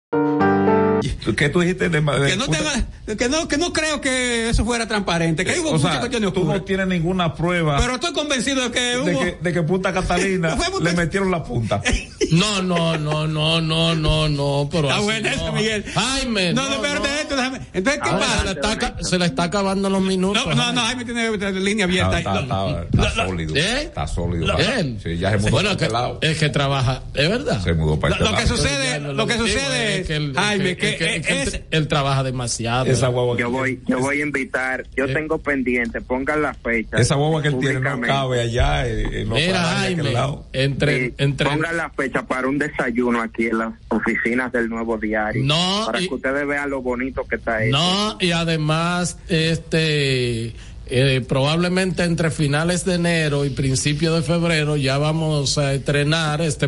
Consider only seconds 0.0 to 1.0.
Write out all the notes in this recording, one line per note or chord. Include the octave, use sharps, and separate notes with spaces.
D3 A#4
G2 G4
A3 A4